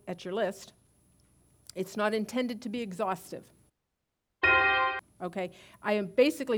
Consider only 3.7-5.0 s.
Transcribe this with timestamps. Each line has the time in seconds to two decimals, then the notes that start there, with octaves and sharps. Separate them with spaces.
4.43 G4 C5 F6 A#6 D#7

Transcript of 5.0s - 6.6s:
okay? I am basically